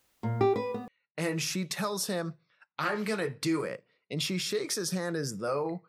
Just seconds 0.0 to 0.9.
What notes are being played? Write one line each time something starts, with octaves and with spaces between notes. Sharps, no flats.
A#2
G4
B4
B3